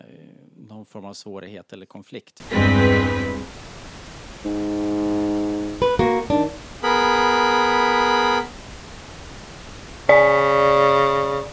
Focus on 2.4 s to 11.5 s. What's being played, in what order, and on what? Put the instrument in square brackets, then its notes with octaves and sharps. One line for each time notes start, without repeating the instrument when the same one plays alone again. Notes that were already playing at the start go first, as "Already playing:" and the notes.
[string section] E2 G2 G#3 C4 B4 B6
[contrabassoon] G#2
[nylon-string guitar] B4
A#3 F#4
[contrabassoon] D#3 [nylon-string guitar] D4
[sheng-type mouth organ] B3 G#4 A#4 B5
[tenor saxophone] C#3 [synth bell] D5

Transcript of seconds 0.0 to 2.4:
någon form av svårighet eller konflikt